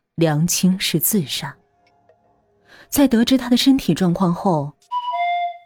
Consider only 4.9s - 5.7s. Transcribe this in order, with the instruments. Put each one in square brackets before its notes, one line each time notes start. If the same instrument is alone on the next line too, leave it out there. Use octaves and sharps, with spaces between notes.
[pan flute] B5
B5
F5